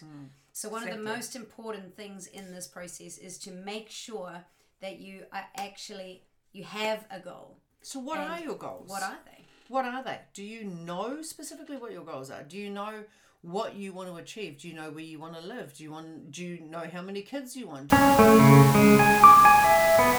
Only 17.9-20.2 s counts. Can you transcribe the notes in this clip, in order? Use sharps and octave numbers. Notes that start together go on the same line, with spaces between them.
C#4
A3
C#3
G#3
G#5
D6
G#5
E5
B3